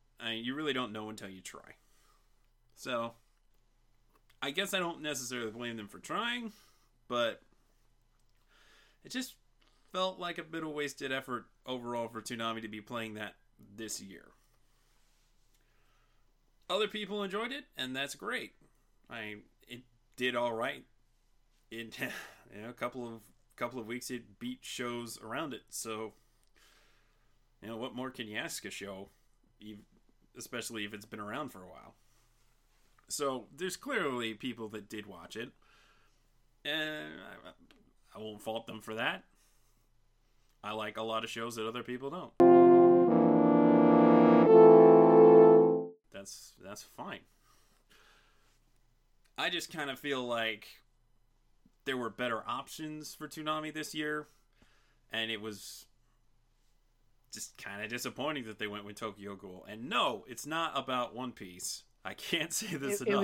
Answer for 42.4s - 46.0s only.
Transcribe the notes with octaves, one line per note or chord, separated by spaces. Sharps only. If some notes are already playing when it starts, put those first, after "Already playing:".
Already playing: D2 C3 F3 C4 F4
F2 E3 A#3 D4
E3 A3 C4 F4 A4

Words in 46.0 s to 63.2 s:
That's that's fine. I just kind of feel like there were better options for Toonami this year, and it was just kind of disappointing that they went with Tokyo Ghoul. And no, it's not about One Piece. I can't say this It, it enough.